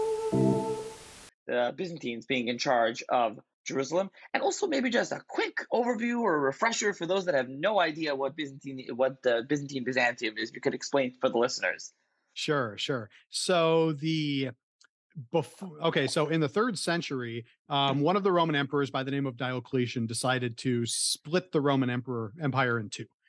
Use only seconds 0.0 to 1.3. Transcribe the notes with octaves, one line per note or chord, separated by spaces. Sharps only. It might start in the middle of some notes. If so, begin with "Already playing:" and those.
Already playing: A4
C3 G3 E4